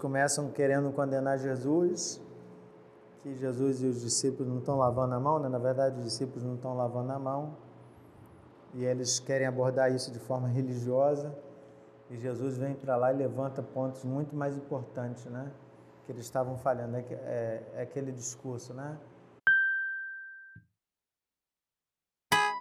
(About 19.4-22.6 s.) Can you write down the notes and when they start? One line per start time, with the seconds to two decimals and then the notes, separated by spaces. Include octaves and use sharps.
19.47 G6
22.32 G#4 B5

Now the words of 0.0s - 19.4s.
começam querendo condenar Jesus, que Jesus e os discípulos não estão lavando a mão, né? na verdade os discípulos não estão lavando a mão, e eles querem abordar isso de forma religiosa, e Jesus vem para lá e levanta pontos muito mais importantes, né? Que eles estavam falhando, é, é, é aquele discurso, né?